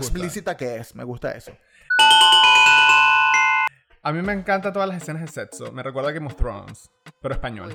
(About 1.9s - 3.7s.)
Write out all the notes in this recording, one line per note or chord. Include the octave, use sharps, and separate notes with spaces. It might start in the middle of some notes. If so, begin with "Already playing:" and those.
Already playing: F#6
A5 F#7
G7
C6 F#7
F#7
B5 D#7
D#7
F#6 E7
F#7
C6 E7
F#6
C6 C7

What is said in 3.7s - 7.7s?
A mí me encantan todas las escenas de sexo. Me recuerda a Game of Thrones, pero español.